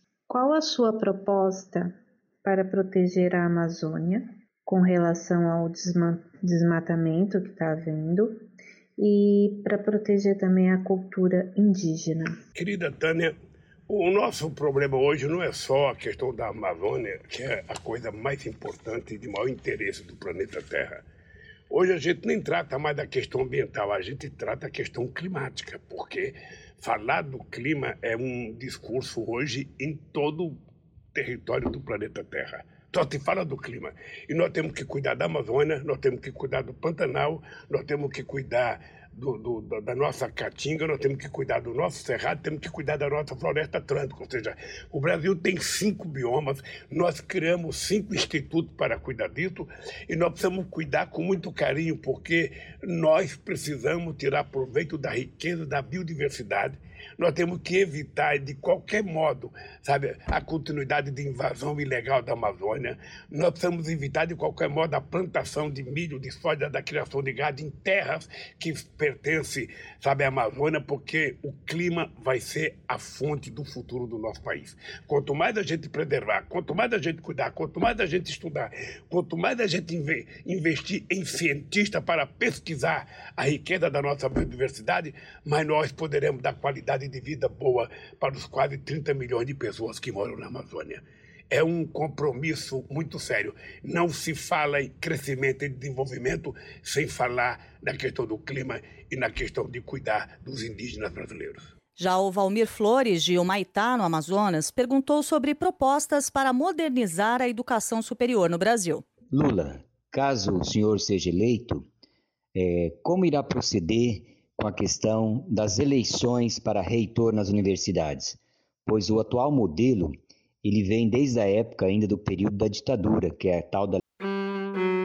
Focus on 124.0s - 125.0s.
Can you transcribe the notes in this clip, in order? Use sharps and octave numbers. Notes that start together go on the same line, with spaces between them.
G3
F#3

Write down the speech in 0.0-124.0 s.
Qual a sua proposta para proteger a Amazônia com relação ao desmatamento que está havendo e para proteger também a cultura indígena. Querida Tânia, o nosso problema hoje não é só a questão da Amazônia, que é a coisa mais importante e de maior interesse do planeta Terra. Hoje a gente nem trata mais da questão ambiental, a gente trata a questão climática, porque falar do clima é um discurso hoje em todo o território do planeta Terra. Só se fala do clima. E nós temos que cuidar da Amazônia, nós temos que cuidar do Pantanal, nós temos que cuidar do, do, da nossa caatinga, nós temos que cuidar do nosso cerrado, temos que cuidar da nossa floresta atlântica. Ou seja, o Brasil tem cinco biomas, nós criamos cinco institutos para cuidar disso e nós precisamos cuidar com muito carinho, porque nós precisamos tirar proveito da riqueza da biodiversidade. Nós temos que evitar, de qualquer modo, sabe, a continuidade de invasão ilegal da Amazônia. Nós precisamos evitar, de qualquer modo, a plantação de milho, de soja, da criação de gado em terras que pertence, sabe, à Amazônia, porque o clima vai ser a fonte do futuro do nosso país. Quanto mais a gente preservar, quanto mais a gente cuidar, quanto mais a gente estudar, quanto mais a gente investir em cientistas para pesquisar a riqueza da nossa biodiversidade, mais nós poderemos dar qualidade de vida boa para os quase 30 milhões de pessoas que moram na Amazônia é um compromisso muito sério. Não se fala em crescimento e desenvolvimento sem falar na questão do clima e na questão de cuidar dos indígenas brasileiros. Já o Valmir Flores, de Humaitá, no Amazonas, perguntou sobre propostas para modernizar a educação superior no Brasil. Lula, caso o senhor seja eleito, é, como irá proceder com a questão das eleições para reitor nas universidades? Pois o atual modelo ele vem desde a época ainda do período da ditadura, que é a tal da